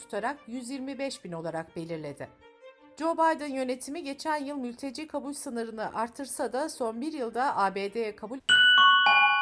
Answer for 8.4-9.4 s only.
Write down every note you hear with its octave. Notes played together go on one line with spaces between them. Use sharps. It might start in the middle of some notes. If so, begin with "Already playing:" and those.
F#6 F#7
C#6
G#5